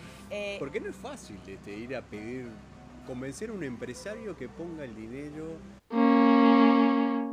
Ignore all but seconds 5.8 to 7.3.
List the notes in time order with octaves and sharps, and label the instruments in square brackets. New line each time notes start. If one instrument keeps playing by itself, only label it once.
[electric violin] A#3 C#4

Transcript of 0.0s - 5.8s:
Eh, ¿Por qué no es fácil este, ir a pedir, convencer a un empresario que ponga el dinero